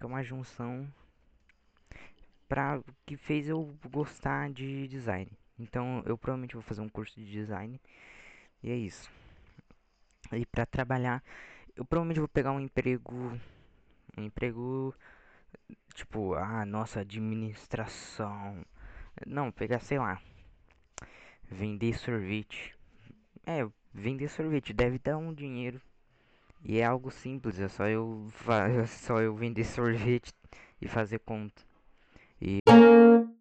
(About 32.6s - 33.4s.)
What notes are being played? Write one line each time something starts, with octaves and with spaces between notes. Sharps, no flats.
A#3 C#4 A#4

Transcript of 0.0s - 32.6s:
é uma junção pra, que fez eu gostar de design. Então eu provavelmente vou fazer um curso de design. E é isso. E pra trabalhar, eu provavelmente vou pegar um emprego. Um emprego. Tipo, ah, nossa, administração. Não, pegar, sei lá. Vender sorvete. É, vender sorvete deve dar um dinheiro. E é algo simples, é só eu, é só eu vender sorvete e fazer conta. E